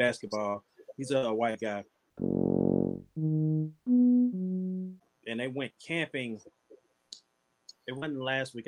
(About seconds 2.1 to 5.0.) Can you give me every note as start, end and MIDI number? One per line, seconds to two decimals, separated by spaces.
2.20 2.96 30
3.17 3.63 51
3.88 4.26 59
4.33 4.91 54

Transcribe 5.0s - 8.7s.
and they went camping. It wasn't last week.